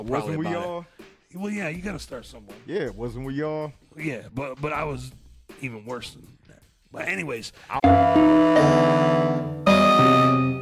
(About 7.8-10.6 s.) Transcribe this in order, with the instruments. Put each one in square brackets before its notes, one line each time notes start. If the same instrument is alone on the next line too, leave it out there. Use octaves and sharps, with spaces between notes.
[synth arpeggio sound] F#2 [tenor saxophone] E3 [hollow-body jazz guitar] F5
[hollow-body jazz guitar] D#4
[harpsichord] E2 D3 [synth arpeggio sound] D#5
[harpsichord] E2 F#3 [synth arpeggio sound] G3 [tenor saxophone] D#5
[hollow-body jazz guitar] C3